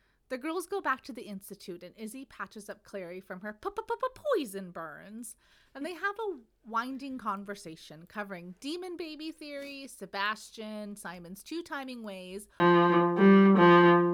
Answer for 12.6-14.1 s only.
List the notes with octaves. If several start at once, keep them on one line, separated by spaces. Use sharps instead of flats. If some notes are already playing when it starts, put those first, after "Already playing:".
Already playing: F3
G3
F3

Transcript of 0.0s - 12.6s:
The girls go back to the Institute and Izzy patches up Clary from her poison burns. And they have a winding conversation covering demon baby theory, Sebastian, Simon's two timing ways,